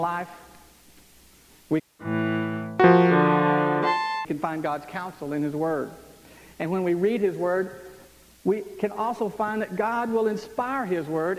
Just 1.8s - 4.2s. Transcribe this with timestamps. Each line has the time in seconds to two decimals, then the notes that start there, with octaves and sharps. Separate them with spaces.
2.03 A2 E3
2.79 F3 F#4 A#4
3.11 D3
3.83 A5 C6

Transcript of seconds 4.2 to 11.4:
can find God's counsel in his word. And when we read his word, we can also find that God will inspire his word